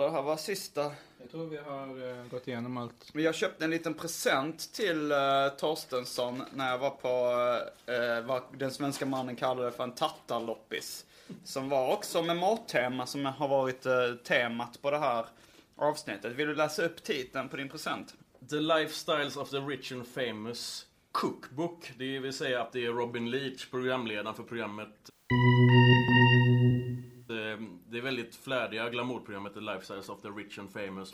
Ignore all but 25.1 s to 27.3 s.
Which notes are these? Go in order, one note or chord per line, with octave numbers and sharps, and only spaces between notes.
B2 B5
A#5
B2 A#5